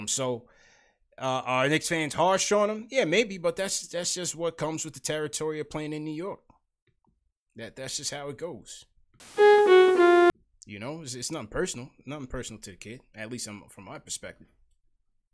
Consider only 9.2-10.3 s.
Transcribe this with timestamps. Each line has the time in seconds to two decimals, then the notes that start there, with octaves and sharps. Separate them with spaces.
9.38 G#4
9.68 F#4
9.96 F4